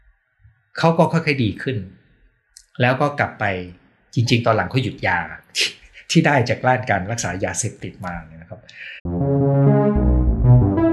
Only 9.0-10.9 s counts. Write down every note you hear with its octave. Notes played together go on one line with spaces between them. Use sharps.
F2
C#3
C#3
C#3
G#3
B1
A1
B2
G2
E4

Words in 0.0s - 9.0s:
เขาก็ค่อยๆดีขึ้นแล้วก็กลับไปจริง ๆ ตอนหลังเขาหยุดยาที่ได้จากด้านการรักษายาเสพติดมาเนี่ยนะครับ